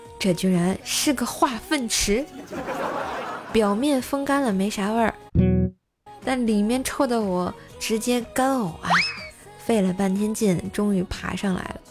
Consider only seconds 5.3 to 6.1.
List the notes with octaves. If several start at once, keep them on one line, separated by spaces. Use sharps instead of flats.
E2 B2 F#3